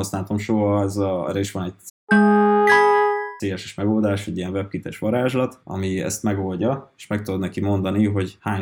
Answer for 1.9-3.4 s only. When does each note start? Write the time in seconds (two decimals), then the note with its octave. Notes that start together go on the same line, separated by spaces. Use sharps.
2.11 G#3 G#4 G6
2.67 B5 G#6 B6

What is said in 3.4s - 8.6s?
CSS megoldás, egy ilyen webkites varázslat, ami ezt megoldja, és meg tudod neki mondani, hogy hány